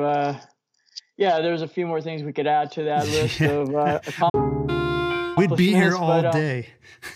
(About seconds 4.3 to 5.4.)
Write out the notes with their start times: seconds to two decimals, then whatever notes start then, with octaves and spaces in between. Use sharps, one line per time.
4.34 D2 C3 G#4
4.69 F4
5.10 G6 D7 F#7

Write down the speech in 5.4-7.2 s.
We'd be here all but, um, day.